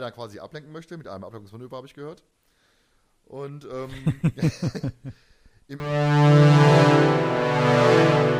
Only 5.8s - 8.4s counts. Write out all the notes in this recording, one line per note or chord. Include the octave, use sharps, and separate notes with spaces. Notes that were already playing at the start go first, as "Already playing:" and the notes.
Already playing: D3
E3
C3
C3
B2
D3
E3
E3